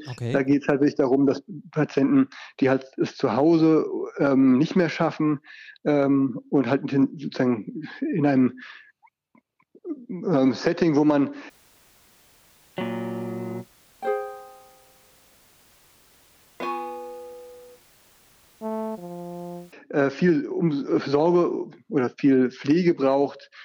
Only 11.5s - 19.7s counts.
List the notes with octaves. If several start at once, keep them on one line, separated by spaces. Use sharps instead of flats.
A#2 F#3
G#4 C5 G5
B3 F4 G#5 C#6
A3
F3